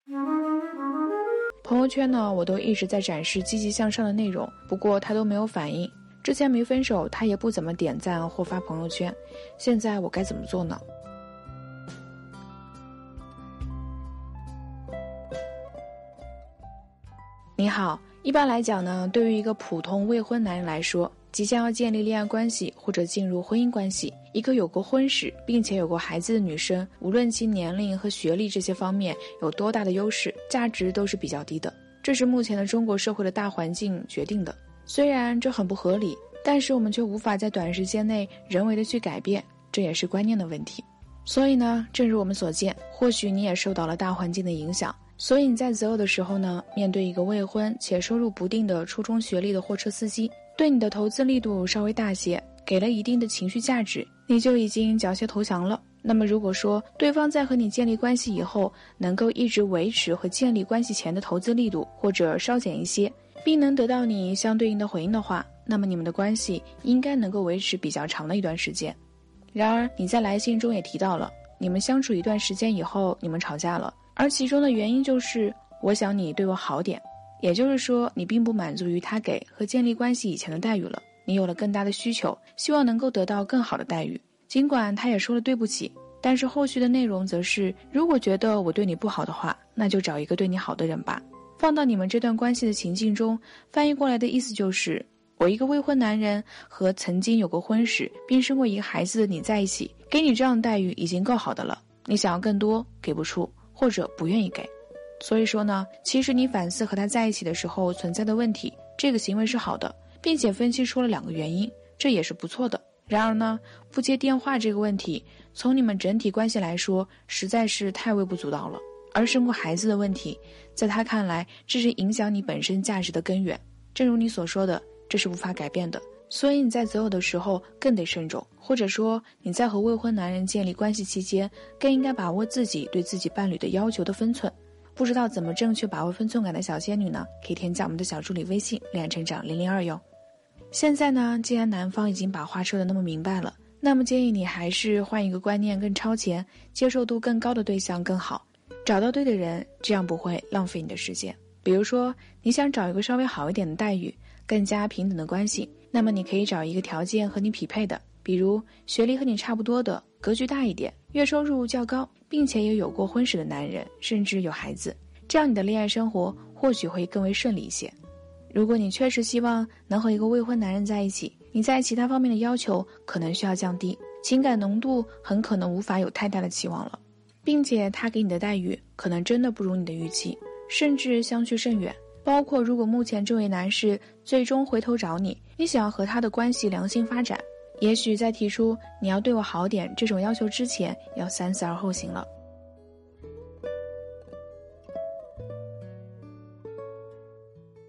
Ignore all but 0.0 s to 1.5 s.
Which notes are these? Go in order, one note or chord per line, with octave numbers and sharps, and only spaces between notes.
C#4
D#4
D#4
E4
C#4
D#4
G#4
A#4